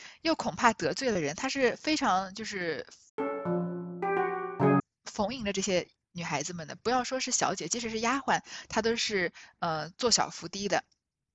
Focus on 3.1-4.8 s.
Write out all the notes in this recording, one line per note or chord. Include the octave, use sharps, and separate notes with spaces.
C#4 A4
F3
G4
F#4
C#3 F#3 G#4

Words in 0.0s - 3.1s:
又恐怕得罪了人，她是非常就是